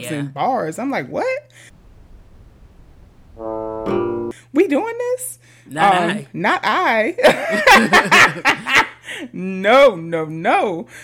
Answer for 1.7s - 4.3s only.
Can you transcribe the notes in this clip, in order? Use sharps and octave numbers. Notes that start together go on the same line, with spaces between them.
A2
G2 A#2 G3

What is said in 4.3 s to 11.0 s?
We doing this? Not Um, I. Not I. no, no, no.